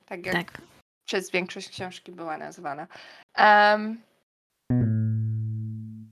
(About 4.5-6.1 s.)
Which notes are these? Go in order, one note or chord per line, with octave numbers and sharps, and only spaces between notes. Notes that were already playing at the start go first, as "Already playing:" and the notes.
B2
A2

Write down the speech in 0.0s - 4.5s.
Tak jak Tak. przez większość książki była nazwana. Em,